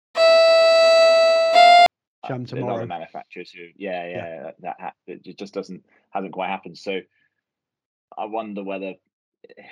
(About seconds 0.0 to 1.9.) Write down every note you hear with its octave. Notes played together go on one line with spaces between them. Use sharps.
E5
F5